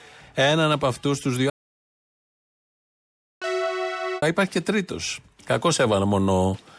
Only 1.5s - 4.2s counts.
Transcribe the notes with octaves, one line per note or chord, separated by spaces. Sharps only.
F#4 E5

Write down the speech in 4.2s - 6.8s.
Α, υπάρχει και τρίτος. Κακός έβαλε μόνο